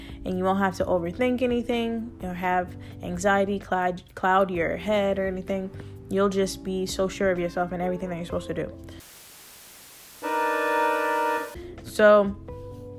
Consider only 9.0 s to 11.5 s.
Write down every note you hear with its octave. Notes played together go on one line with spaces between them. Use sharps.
D4 D#4 A#4 B4 D5 A5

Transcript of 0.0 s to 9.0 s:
And you won't have to overthink anything or have anxiety cloud, cloud your head or anything. You'll just be so sure of yourself and everything that you're supposed to do.